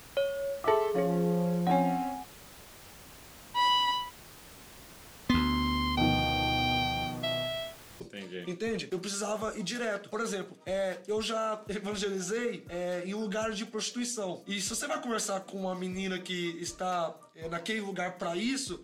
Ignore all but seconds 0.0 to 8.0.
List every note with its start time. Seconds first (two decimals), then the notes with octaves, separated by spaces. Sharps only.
0.17 C#5
0.64 G#4 A4 E5 D6
0.95 F3 C#4 G#4 F5
1.67 C4 C#4 F#5 G#5
3.57 B5
5.30 D2 B3 C6
5.97 B2 D#3 F3 G5
7.23 E5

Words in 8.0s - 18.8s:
Entendi. Entende? Eu precisava ir direto. Por exemplo, é, eu já evangelizei é, em lugares de prostituição. E se você vai conversar com uma menina que está é, naquele lugar pra isso,